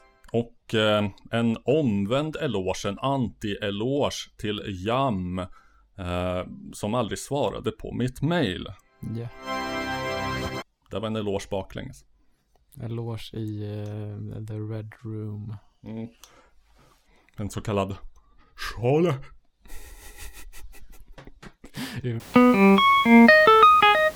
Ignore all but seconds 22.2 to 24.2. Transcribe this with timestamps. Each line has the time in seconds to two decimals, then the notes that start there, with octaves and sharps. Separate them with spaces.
22.36 B3
22.54 G3
22.78 C#6
23.05 A#3
23.28 D#5
23.47 A4
23.63 D#6
23.82 G#4
23.95 D#5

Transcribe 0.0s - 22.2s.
Och eh, en omvänd eloge, en anti-eloge till Jam. Eh, som aldrig svarade på mitt mail. ja. Det var en eloge baklänges. Eloge i eh, The Red Room. Mm. En så kallad Schale. Vi